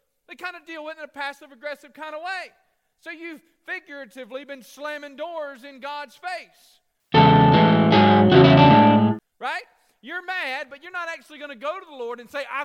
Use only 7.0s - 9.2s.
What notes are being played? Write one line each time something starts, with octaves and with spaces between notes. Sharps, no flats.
E2 C#3 G#3 A4
A2 E3 G#3
G#2 F#3 G#4
E2 C#3 F#3 F#4
E4
D4
A2 G#3